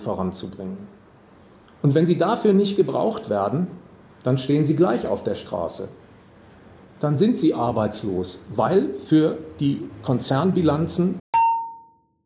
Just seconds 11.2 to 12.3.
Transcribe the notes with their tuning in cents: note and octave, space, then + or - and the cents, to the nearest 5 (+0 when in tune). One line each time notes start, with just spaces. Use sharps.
A#5 -30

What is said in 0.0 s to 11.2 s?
voranzubringen. Und wenn sie dafür nicht gebraucht werden, dann stehen sie gleich auf der Straße. Dann sind sie arbeitslos, weil für die Konzernbilanzen